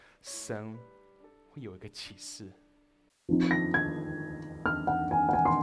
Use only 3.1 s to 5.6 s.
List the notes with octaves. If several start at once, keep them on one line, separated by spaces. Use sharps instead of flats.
F3 C4 D#4
A#6
G#6
F6
F#5
G#5
F#5
G#5
C6